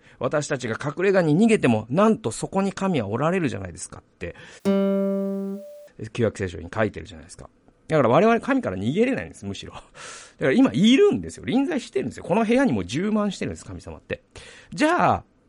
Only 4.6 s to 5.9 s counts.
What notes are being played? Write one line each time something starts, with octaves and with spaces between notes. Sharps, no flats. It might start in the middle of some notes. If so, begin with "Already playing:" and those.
G3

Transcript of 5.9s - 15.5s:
旧約聖書に書いてるじゃないですか。だから我々神から逃げれないんです、むしろ。だから今いるんですよ。臨在してるんですよ。この部屋にも充満してるんです、神様って。じゃあ、